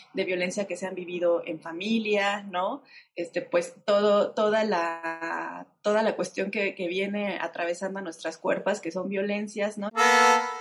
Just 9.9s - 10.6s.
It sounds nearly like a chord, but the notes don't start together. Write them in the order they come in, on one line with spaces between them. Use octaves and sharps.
A#3 A4 B3